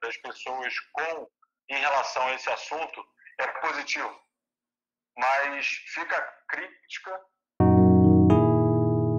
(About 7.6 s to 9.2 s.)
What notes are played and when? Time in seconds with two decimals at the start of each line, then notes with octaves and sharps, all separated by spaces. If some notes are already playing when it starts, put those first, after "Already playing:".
Already playing: F#2 A#2 D#4 F#4
7.77 F#2
8.04 D#3
8.30 A#2 E4 G#4